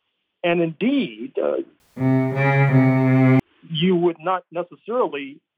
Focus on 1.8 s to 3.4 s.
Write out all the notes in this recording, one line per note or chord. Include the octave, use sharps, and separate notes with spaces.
C3
C#3
C3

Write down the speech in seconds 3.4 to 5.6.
you would not necessarily